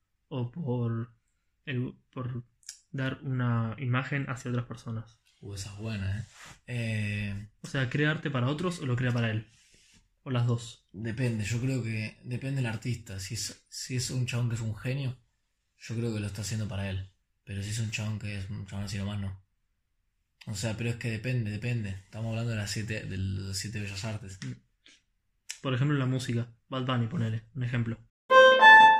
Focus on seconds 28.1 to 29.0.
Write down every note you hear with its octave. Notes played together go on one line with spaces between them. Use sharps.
C5
A5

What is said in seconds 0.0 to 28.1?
o por, el- por dar una imagen hacia otras personas. Uh, esa es buena, ¿eh? Eh, O sea, ¿crea arte para otros o lo crea para él? O las dos. Depende, yo creo que depende del artista. Si es, si es un chabón que es un genio, yo creo que lo está haciendo para él. Pero si es un chabón que es un chabón así nomás, no. O sea, pero es que depende, depende. Estamos hablando de las siete, de las siete bellas artes. Por ejemplo, la música. Bad Bunny, ponele, un ejemplo.